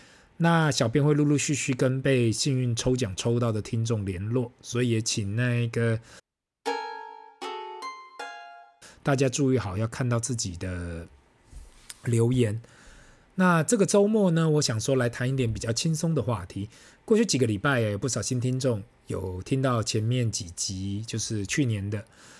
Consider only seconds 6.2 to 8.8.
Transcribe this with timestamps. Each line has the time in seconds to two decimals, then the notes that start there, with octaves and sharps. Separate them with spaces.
6.66 A4 A#4 G#5
7.42 F#4 G#4 A4
7.82 C6
8.19 F5 G#5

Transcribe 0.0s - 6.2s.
那小编会陆陆续续跟被幸运抽奖抽到的听众联络，所以也请那个